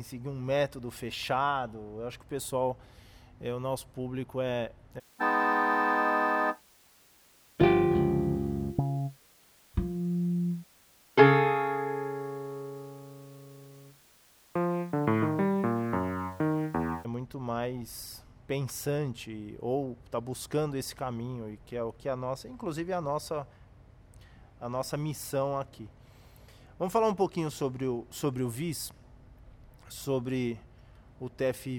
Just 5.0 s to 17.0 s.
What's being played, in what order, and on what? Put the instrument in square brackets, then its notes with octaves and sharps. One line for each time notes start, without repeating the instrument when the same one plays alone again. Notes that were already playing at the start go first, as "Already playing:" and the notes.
[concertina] G#3 B3 D#4 G5 A5 E6
[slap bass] G1 [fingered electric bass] D3 F3 [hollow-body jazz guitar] F4 G4
[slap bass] C#2 F#2
[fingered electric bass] C#3
[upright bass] F3
[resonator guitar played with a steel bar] C#3 G#4 A4
[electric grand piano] F3
D3
A2
D#3
G3
A#2
F#2
D#3
E2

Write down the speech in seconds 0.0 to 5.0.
seguir um método fechado. Eu acho que o pessoal, é, o nosso público é, é